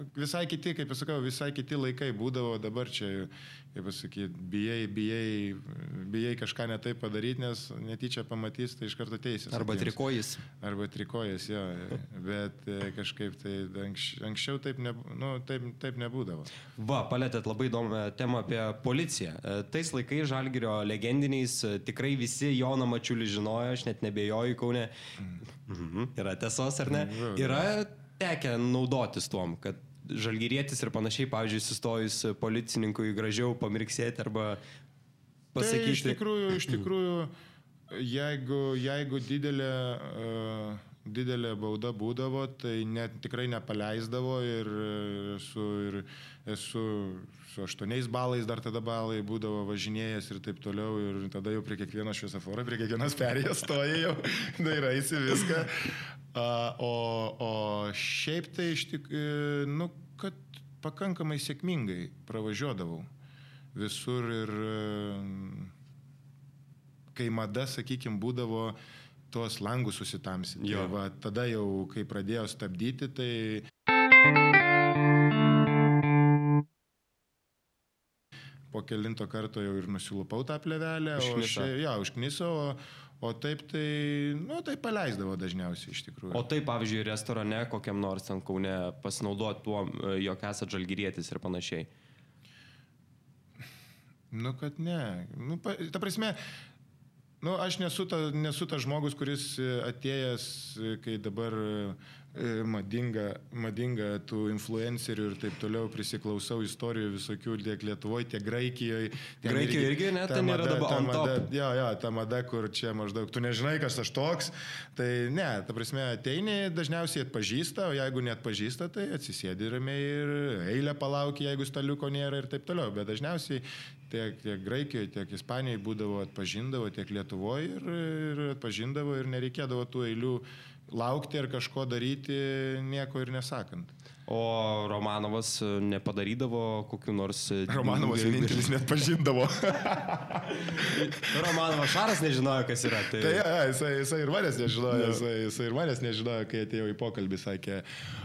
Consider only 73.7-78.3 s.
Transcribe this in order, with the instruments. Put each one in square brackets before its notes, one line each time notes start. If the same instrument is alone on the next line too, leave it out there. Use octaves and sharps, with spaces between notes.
[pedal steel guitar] C4 A4
C5
D3
A4
G4
D3 F4
D3
A3
D3
D3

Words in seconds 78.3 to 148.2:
po kelinto karto jau ir nusilupau tą plevelę, o šiaip, ja, užkniso, o, o taip tai, nu, tai paleisdavo dažniausiai iš tikrųjų. O taip, pavyzdžiui, restorane kokiam nors ant kaune pasinaudoti tuo, jog esate žalgyrėtis ir panašiai. Nu, kad ne. Nu, pa, ta prasme, Nu, aš nesu, ta, tas žmogus, kuris atėjęs, kai dabar E, madinga, madinga tų influencerių ir taip toliau prisiklausau istorijų visokių tiek Lietuvoje, tiek Graikijoje. Graikijoje irgi, irgi net ten mada, yra dabar. Mada, jo, jo, ta mada, kur čia maždaug, tu nežinai, kas aš toks, tai ne, ta prasme, ateini, dažniausiai atpažįsta, o jeigu net pažįsta, tai atsisėdi ramiai ir eilę palauki, jeigu staliuko nėra ir taip toliau. Bet dažniausiai tiek, tiek Graikijoje, tiek Ispanijoje būdavo atpažindavo, tiek Lietuvoje ir, ir atpažindavo ir nereikėdavo tų eilių laukti ar kažko daryti, nieko ir nesakant. O Romanovas nepadarydavo kokiu nors... E, Romanovas vienintelis net pažindavo. Romanovas Šaras nežinojo, kas yra. Tai, tai ja, jisai, jisai ir manęs nežinojo, jisai, jisai ir manęs nežinojo, kai atėjau į pokalbį, sakė,